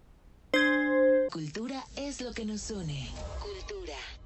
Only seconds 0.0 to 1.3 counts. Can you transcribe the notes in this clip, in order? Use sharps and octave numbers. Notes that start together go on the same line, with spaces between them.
D4 C5 G#6